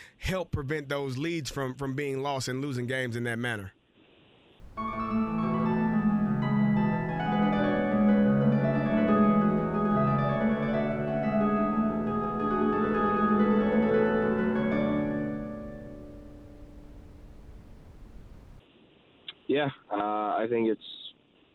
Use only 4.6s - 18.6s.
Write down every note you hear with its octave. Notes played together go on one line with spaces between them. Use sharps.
A2 C#6
D6
A2
E6
A3 E6
E3
B2 C#6 D6
B5
B2
A5
B3
G#3
C#4
C#3
G#3 B5
E3
B2 A5
B2
C#4 G#5
F#5
G#3
B4
D4 B4
D5
B2 C#5
B3
G#3
C#4 B4
C#3
A3 B4
D5
F#3
E5
D4 D5
C#5
A2
B4
G#3 G#4
E3
E2 F#4
E2
G#3 G#4
G#4
C#3
E5
D2 D5
D5
D2 C#5
A3 B4
C#5
D3
D5
F#5
B2 E5
B2
C#4 F#5
G#3 E5
D4 G#4
E2
A3
B2
B2 G#4
B2
D4 G#4
F#4
A3
G#4
G#2 A4
B4
G#2
G#4
B3 F#4
G#4
G#3
A4
C#4 B4
A4
E2 C#5
A3 B4
A4
B2
B4
B3 A4
F#2
F#3 B4
D3 C#5
D4 D5